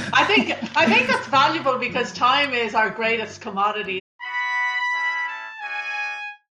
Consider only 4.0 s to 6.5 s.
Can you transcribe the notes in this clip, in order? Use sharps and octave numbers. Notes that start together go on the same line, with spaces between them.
B3 F#4 B5
A3 C#4 E4
A5
A3 D4 F#4 G#5